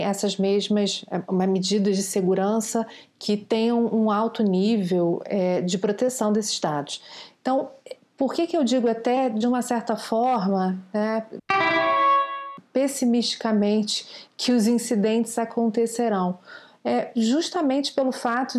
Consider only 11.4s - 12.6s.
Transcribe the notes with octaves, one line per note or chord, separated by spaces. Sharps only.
G4
E4
E4
C#5